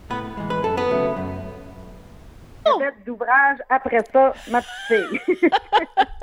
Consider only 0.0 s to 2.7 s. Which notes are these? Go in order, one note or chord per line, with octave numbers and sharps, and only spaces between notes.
A2 B3 B4
E3 G#3
B4
F#2 A4
B3 B4
C#3 F#3 A3
F#2